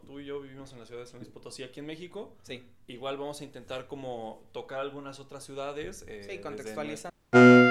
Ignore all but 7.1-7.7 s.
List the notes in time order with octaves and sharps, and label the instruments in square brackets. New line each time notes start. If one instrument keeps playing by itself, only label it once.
[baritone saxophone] B2 [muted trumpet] F5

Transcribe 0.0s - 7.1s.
Tú y yo vivimos en la ciudad de San Luis Potosí aquí en México. Sí. Igual vamos a intentar como tocar algunas otras ciudades. eh, Sí, desde contextualizar.